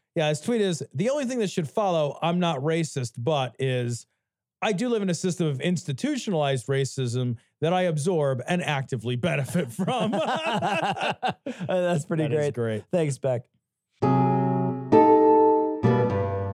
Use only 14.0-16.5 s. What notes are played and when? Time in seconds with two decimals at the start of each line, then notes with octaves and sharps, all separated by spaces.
14.02 C3 F#3 G#4
14.92 D#4 G4 A4
15.83 B2 G3 A#3 B3
16.10 G2